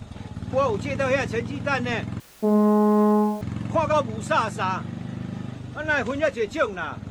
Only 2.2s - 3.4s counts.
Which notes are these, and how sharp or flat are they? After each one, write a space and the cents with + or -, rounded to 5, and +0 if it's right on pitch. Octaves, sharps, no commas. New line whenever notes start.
G#3 +25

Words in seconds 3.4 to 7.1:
看到五煞煞，啊哪会分遐侪种啦？